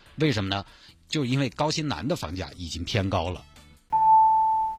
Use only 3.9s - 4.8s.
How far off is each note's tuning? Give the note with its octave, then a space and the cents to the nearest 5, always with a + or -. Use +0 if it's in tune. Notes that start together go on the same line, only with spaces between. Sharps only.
A5 +0